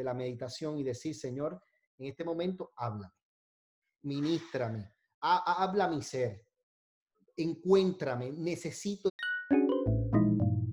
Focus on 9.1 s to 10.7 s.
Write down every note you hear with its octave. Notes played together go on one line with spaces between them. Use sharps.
F#6 A#6
C#4 D4 F#4 G#4
B4 C5
A1 A2
A#2 E3 F3 G#3 D#4 E4
G2 A#2